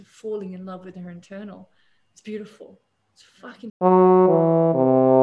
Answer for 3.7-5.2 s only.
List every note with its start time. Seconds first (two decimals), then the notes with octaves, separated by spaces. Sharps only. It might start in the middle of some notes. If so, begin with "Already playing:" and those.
3.82 F#3
4.28 E3
4.74 C3